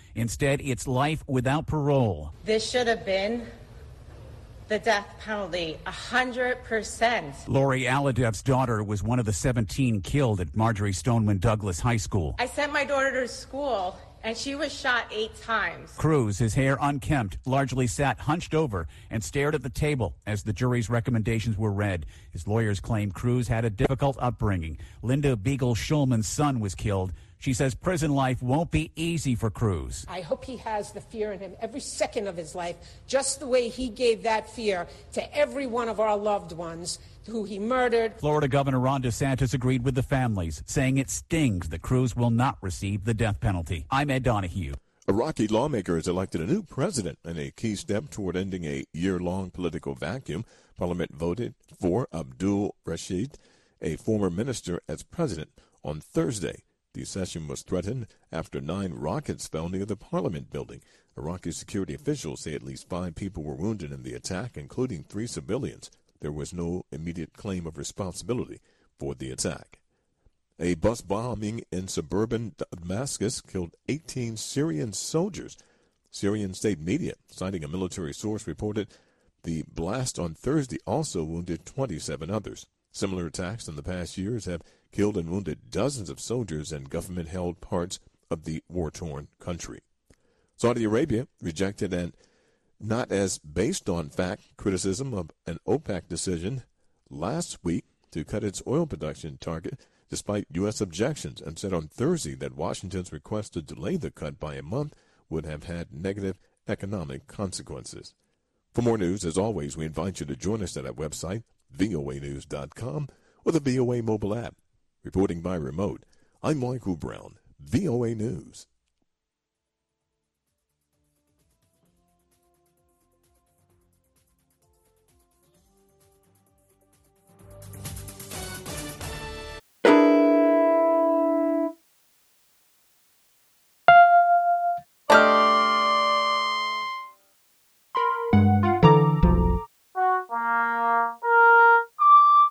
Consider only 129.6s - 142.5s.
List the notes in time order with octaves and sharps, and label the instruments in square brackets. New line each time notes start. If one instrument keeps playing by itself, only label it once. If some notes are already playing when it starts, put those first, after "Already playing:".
[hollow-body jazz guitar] D4 E4 G#4 A#4 B4
[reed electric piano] F5
[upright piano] A3 D#5 F6 [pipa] D4 G4 [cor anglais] D5 [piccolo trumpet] C6
[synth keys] A#4 B5 C6
[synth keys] G2 F#5 [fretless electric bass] G#3
[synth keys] F4 F5 F#5
[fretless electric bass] D3 E3 [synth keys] A4 A#5 D6
[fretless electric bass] F1 B1 F3
[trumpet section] F#4
A#3
A#4
D6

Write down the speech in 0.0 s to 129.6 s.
Instead, it's life without parole. This should have been the death penalty, 100%. Lori Alhadeff's daughter was one of the 17 killed at Marjory Stoneman Douglas High School. I sent my daughter to school and she was shot eight times. Cruz, his hair unkempt, largely sat hunched over and stared at the table as the jury's recommendations were read. His lawyers claim Cruz had a difficult upbringing. Linda Beigel Schulman's son was killed. She says prison life won't be easy for Cruz. I hope he has the fear in him every second of his life, just the way he gave that fear to every one of our loved ones who he murdered. Florida Governor Ron DeSantis agreed with the families, saying it stings that Cruz will not receive the death penalty. I'm Ed Donahue. Iraqi lawmakers elected a new president in a key step toward ending a year-long political vacuum. Parliament voted for Abdul Rashid, a former minister, as president on Thursday. The session was threatened after nine rockets fell near the parliament building. Iraqi security officials say at least five people were wounded in the attack, including three civilians. There was no immediate claim of responsibility for the attack. A bus bombing in suburban Damascus killed 18 Syrian soldiers. Syrian state media, citing a military source, reported the blast on Thursday also wounded 27 others. Similar attacks in the past years have killed and wounded dozens of soldiers in government held parts of the war torn country. Saudi Arabia rejected an not as based on fact criticism of an OPEC decision last week to cut its oil production target despite U.S. objections and said on Thursday that Washington's request to delay the cut by a month would have had negative economic consequences. For more news, as always, we invite you to join us at our website, voanews.com, or the VOA mobile app. Reporting by remote, I'm Michael Brown, VOA News.